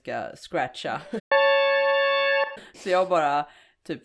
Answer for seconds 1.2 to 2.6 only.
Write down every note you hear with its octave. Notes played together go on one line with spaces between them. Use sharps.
C#5 A5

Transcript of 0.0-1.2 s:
ska scratcha.